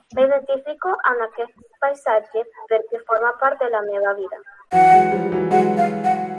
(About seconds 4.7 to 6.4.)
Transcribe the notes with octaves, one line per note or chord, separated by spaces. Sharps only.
E3 F#3 F#5
F#3 G#3
F3 G3
E3 F#3
F#3 G#3 F#5
F5
F#5